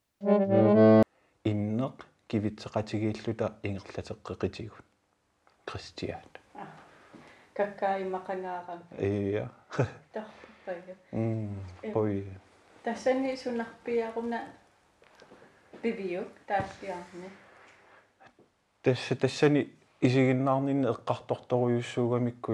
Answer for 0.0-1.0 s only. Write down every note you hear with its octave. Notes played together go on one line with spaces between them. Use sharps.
G3 G#3
G3
A2 G3
G#3
A2 A3